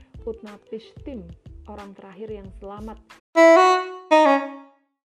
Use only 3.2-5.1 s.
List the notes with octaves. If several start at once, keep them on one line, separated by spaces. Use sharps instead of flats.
E4
F#4
D#4
C#4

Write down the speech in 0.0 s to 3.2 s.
Utnapishtim, orang terakhir yang selamat